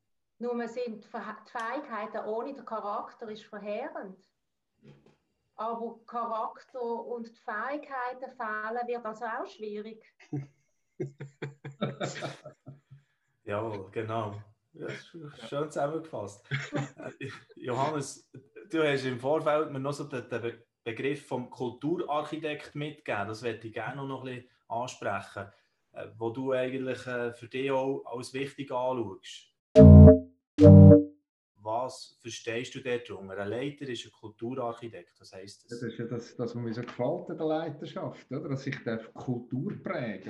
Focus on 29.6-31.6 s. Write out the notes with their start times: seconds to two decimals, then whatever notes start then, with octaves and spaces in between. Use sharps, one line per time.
29.77 F2 D3 G#3
30.60 G2 D#3 G3